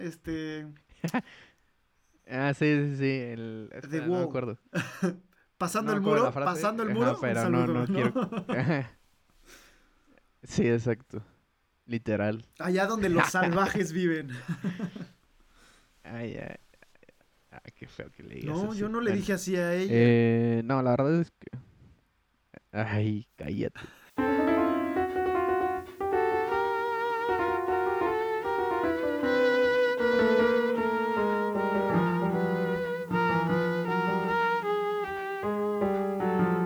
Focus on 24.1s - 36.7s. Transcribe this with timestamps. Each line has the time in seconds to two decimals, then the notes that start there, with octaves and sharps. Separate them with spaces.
24.18 C4 A4
24.28 C#4
24.39 D#4
24.47 E4
24.57 F4
24.96 F#4
25.16 F#4
25.26 F#4
25.35 F4
25.48 F#4
25.61 F#4
26.00 G4
26.12 F#4 A4
26.32 F#4
26.51 G4 A#4
27.29 F#4
27.39 F4
27.48 F#4
27.68 F#4 A#4
27.86 G4
28.01 F4
28.06 F#4 A4
28.45 G4 A#4
28.58 F#4
28.71 F4
28.83 E4 B4
29.03 D4
29.23 C4 B4
30.00 A#3 B4
30.13 A#3
30.19 A3
30.39 A#3
30.78 A3 A#4
31.17 G#3
31.55 G3 A#4
31.75 G3
31.90 E3
31.94 F3
32.22 G3
32.32 F#3 B4
33.10 F3 A#4
33.29 E3
33.49 F3 B4
33.87 F#3 A#4
34.07 G3
34.26 A#4
34.65 G#4
35.04 G4
35.42 G#3 G#4
35.81 G3
36.20 F#3 A4
36.39 F3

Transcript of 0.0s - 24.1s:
Este. ah, sí, sí, sí. El, este, no me acuerdo. pasando el muro, pasando el muro. pero no, no, quiero. sí, exacto. Literal. Allá donde los salvajes viven. ay, ay. Ay, qué feo que le digas No, yo no le dije así a ella. Eh, no, la verdad es que. Ay, cállate.